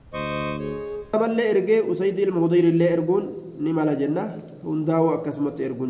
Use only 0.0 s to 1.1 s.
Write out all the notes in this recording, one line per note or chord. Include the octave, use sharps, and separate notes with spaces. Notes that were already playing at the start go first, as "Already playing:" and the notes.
D2 C5 D#5 C#6
G#4 C#5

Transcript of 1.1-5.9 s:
لا إرجي أسيد المهضير اللي إرجون نمل جنة هنداو أكسمت إرجون